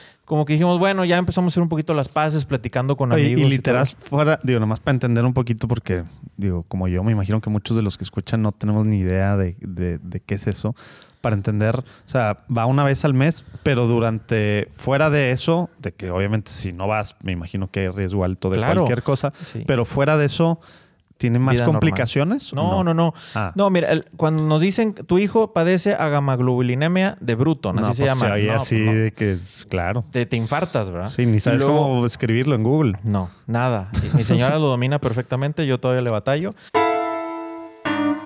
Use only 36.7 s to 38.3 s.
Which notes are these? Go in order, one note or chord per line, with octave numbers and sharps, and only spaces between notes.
E4 A4 F5 F#5 B5
G#2 D4 D#4